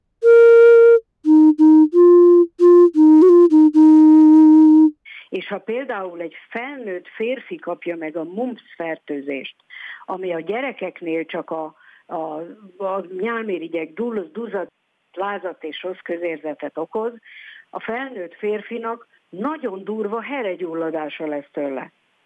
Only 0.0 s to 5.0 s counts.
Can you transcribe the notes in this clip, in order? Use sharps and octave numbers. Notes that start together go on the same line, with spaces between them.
A#4
D#4
D#4
F4
F4
D#4
F#4
F4
D#4
D#4